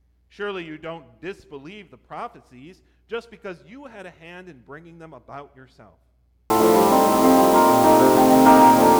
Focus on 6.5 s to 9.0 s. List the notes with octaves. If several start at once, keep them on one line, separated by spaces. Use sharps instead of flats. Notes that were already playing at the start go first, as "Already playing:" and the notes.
Already playing: A2 F4 A4
F3 A3 D4
G3
C4 D#4
A2
F3 A3 C4
G3
A#3 F4 A#4
A#2
A3 D#4
C3
D#3 A3
D#3
A#3 D#4 A#4
A#2
F3 A3 D4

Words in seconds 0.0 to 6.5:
Surely you don't disbelieve the prophecies just because you had a hand in bringing them about yourself.